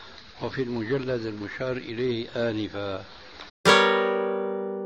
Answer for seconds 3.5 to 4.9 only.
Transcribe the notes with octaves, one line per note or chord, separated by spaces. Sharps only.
G3 B3 A#4 C#5